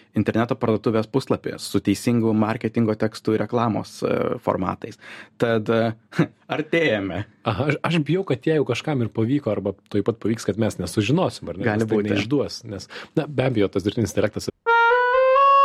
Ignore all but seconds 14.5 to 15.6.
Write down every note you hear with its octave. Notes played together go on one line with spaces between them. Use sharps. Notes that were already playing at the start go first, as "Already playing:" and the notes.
A#4
B4
C5
C#5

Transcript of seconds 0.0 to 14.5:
interneto parduotuvės puslapį su teisingu marketingo tekstu ir reklamos e, formatais. Tad artėjame aha aš aš bijau kad jeigu kažkam ir pavyko arba tuoj pat pavyks kad mes nesužinosim ar ne gali tai būti neišduos nes na be abejo tas dirbtinis intelektas